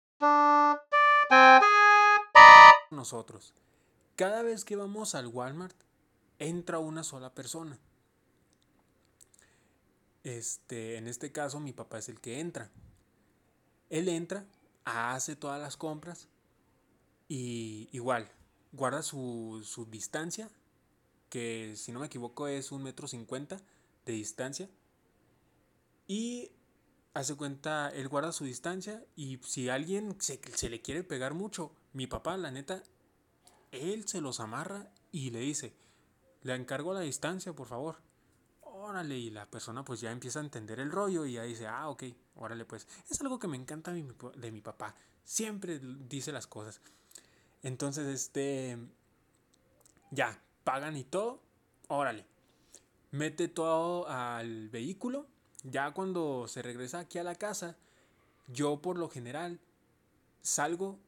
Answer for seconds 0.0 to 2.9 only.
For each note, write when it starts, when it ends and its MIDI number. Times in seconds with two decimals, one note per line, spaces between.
0.22 0.72 62
0.92 1.23 74
1.31 1.57 60
1.31 1.57 79
1.31 1.57 80
1.61 2.16 68
1.61 2.16 80
2.35 2.70 74
2.35 2.70 75
2.35 2.70 82
2.35 2.70 83